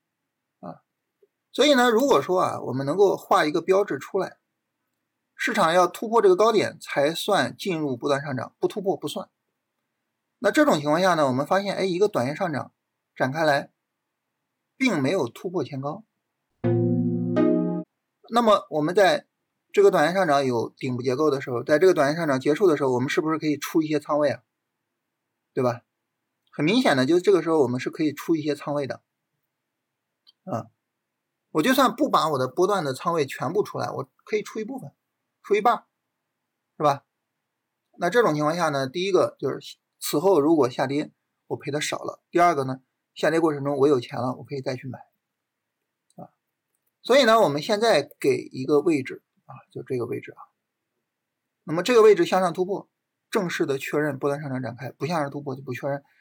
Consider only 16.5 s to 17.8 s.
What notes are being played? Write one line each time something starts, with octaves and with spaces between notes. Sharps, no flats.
A#2 F3 B3
F3 B3 D#4 G#4 D#5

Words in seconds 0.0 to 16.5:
啊。所以呢，如果说啊，我们能够画一个标志出来，市场要突破这个高点才算进入不断上涨，不突破不算。那这种情况下呢，我们发现，哎，一个短线上涨展开来，并没有突破前高，